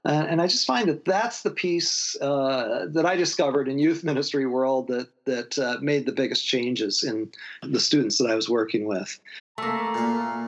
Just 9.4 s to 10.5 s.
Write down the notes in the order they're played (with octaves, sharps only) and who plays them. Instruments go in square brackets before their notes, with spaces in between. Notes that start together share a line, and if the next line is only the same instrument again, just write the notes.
[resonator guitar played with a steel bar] A3 A#3 [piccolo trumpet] A#5
[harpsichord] A#2 F5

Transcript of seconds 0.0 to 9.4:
And, and i just find that that's the piece uh, that i discovered in youth ministry world that that uh, made the biggest changes in the students that i was working with.